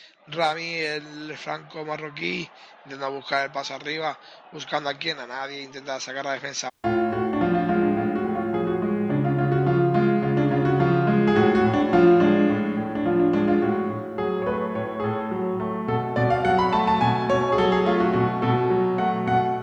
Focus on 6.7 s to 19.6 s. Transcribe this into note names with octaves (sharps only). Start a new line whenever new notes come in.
A2 F4
A2 F#4
D4
F3 F4
F4
G#3 F4
D4
A2 F4
F#4
A2
F4
F3 G#4
F#4
G#3
C#3 D4
F4
C#3 F4
F#4
F3 F4
G#3 F4
C#3 F4
D4
C#3 F4
F#4
F3 F4
G#3
G#4
A2 F#4
F#4
A2
D4
F3 F4
G#3 D4
A2
A2
D4
F3 F4
D4
G#3 D4
F4
A2 F#4
A2
F#3 G#4
C#5
A3 B4
A2 C#5
G#4
A2 A4
F#3
A3
B2 A4
B2 D5
F5
F#3 F#5
B5
A3 A5
A5
B2 G#5
B2 C#5
G#4
F#3 A4
G#4
A3 F4
F#4
B2 F#4
B2 A4
F#3
A3 F#5
B2 F#5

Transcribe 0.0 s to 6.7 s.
Rami, el franco marroquí, intenta buscar el paso arriba, buscando a quién, a nadie, intenta sacar la defensa.